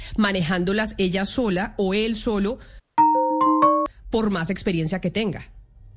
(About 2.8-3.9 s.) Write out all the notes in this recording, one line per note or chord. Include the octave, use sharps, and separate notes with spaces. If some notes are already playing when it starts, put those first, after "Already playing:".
D#4 A#5
C5
D#4
C6
D#4
D5 C#6